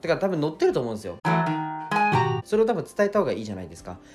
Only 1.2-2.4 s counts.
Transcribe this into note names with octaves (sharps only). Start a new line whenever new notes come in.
E3 F#3 A3 A#5 F#6
D#3
G#3 G#5
G#2 B2 D#3 F#4 G4 A#5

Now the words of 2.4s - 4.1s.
それを多分伝えた方がいいじゃないですか。